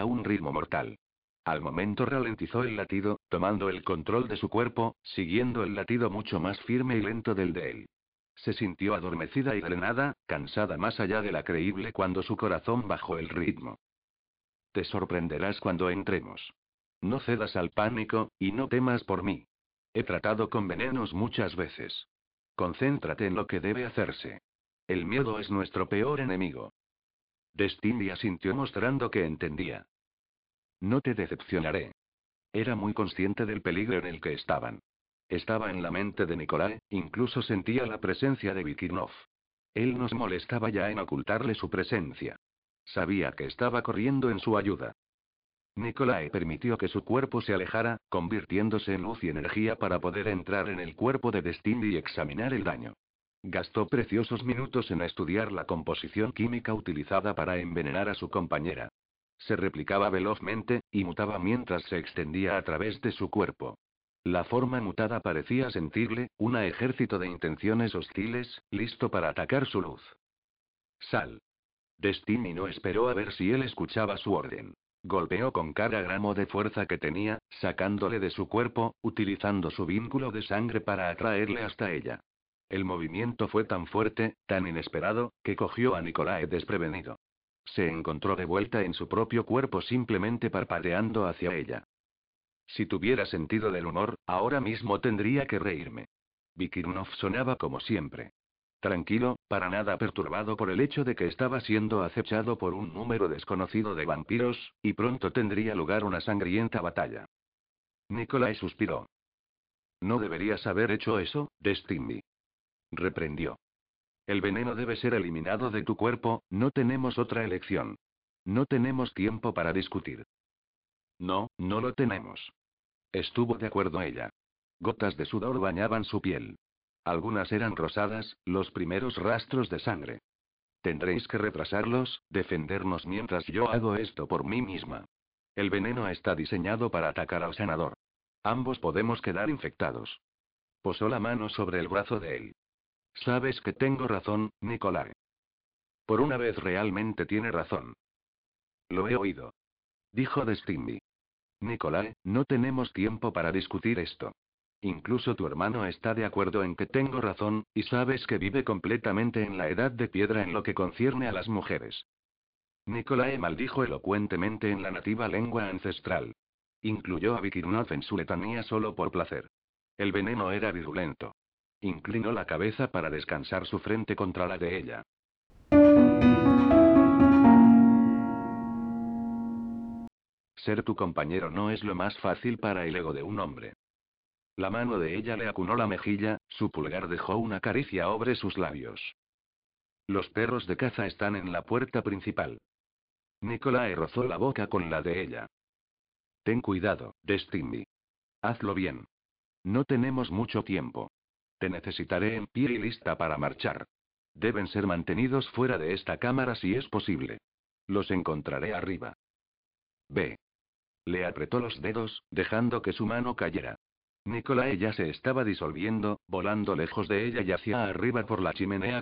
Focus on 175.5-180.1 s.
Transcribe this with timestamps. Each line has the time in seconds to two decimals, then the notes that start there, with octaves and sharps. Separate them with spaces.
175.72 D4
175.96 B3
176.21 B3
176.45 C#4
176.71 E4
176.95 C#4
177.20 C#4
177.44 A#3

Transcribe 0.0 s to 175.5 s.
un ritmo mortal. Al momento ralentizó el latido, tomando el control de su cuerpo, siguiendo el latido mucho más firme y lento del de él. Se sintió adormecida y drenada, cansada más allá de la creíble cuando su corazón bajó el ritmo. Te sorprenderás cuando entremos. No cedas al pánico, y no temas por mí. He tratado con venenos muchas veces. Concéntrate en lo que debe hacerse. El miedo es nuestro peor enemigo. Destiny asintió mostrando que entendía. No te decepcionaré. Era muy consciente del peligro en el que estaban. Estaba en la mente de Nikolai, incluso sentía la presencia de Vikirnov. Él nos molestaba ya en ocultarle su presencia. Sabía que estaba corriendo en su ayuda. Nikolai permitió que su cuerpo se alejara, convirtiéndose en luz y energía para poder entrar en el cuerpo de Destiny y examinar el daño. Gastó preciosos minutos en estudiar la composición química utilizada para envenenar a su compañera. Se replicaba velozmente, y mutaba mientras se extendía a través de su cuerpo. La forma mutada parecía sentirle, un ejército de intenciones hostiles, listo para atacar su luz. Sal. Destiny no esperó a ver si él escuchaba su orden. Golpeó con cada gramo de fuerza que tenía, sacándole de su cuerpo, utilizando su vínculo de sangre para atraerle hasta ella. El movimiento fue tan fuerte, tan inesperado, que cogió a Nicolae desprevenido. Se encontró de vuelta en su propio cuerpo simplemente parpadeando hacia ella. Si tuviera sentido del humor, ahora mismo tendría que reírme. Vikirnov sonaba como siempre. Tranquilo, para nada perturbado por el hecho de que estaba siendo acechado por un número desconocido de vampiros, y pronto tendría lugar una sangrienta batalla. Nicolai suspiró. No deberías haber hecho eso, Destiny reprendió. El veneno debe ser eliminado de tu cuerpo, no tenemos otra elección. No tenemos tiempo para discutir. No, no lo tenemos. Estuvo de acuerdo ella. Gotas de sudor bañaban su piel. Algunas eran rosadas, los primeros rastros de sangre. Tendréis que retrasarlos, defendernos mientras yo hago esto por mí misma. El veneno está diseñado para atacar al sanador. Ambos podemos quedar infectados. Posó la mano sobre el brazo de él. Sabes que tengo razón, Nicolai. Por una vez realmente tiene razón. Lo he oído. Dijo Destiny. Nicolai, no tenemos tiempo para discutir esto. Incluso tu hermano está de acuerdo en que tengo razón, y sabes que vive completamente en la edad de piedra en lo que concierne a las mujeres. Nicolae maldijo elocuentemente en la nativa lengua ancestral. Incluyó a Vikirnov en su letanía solo por placer. El veneno era virulento. Inclinó la cabeza para descansar su frente contra la de ella.